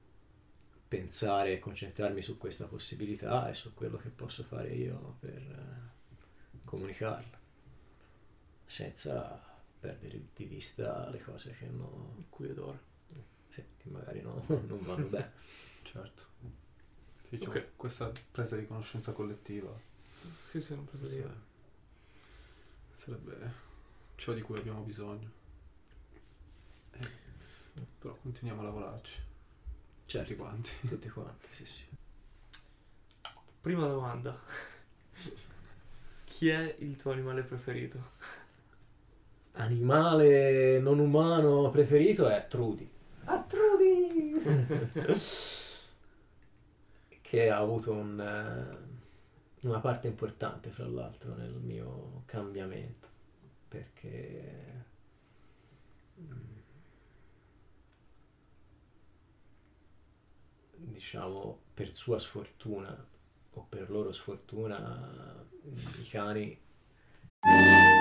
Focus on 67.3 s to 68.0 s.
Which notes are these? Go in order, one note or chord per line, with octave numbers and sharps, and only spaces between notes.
F#2 D#3 G3 A#3 A5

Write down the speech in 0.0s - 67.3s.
pensare e concentrarmi su questa possibilità e su quello che posso fare io per eh, comunicarla, senza perdere di vista le cose che, no, Qui ed ora. sì, che magari no- non vanno bene. Certo. Sì, diciamo, Ok. Questa presa di conoscenza collettiva Sì, sì, non preso questa sarebbe ciò di cui abbiamo bisogno. Eh, però continuiamo a lavorarci, tutti Certo, quanti. tutti quanti, sì sì. Prima domanda. Chi è il tuo animale preferito? Animale non umano preferito è Trudy. Ah, Trudy! che ha avuto un, eh, una parte importante, fra l'altro, nel mio cambiamento. Perché... mm, Diciamo, per sua sfortuna o per loro sfortuna, i cani